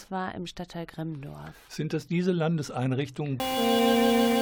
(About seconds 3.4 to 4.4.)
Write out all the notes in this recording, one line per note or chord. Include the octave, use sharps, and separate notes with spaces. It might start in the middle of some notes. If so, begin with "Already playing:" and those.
Already playing: C4
A#3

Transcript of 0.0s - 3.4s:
zwar im Stadtteil Gremmendorf. Sind das diese Landeseinrichtungen,